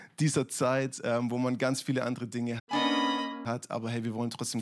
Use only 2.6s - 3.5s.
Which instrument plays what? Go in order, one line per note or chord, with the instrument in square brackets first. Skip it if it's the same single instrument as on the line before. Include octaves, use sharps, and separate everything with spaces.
[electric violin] A#3 C#4 [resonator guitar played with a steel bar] B3 D4 G#5 [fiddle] D#5 B5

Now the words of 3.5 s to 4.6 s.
hat, aber hey, wir wollen trotzdem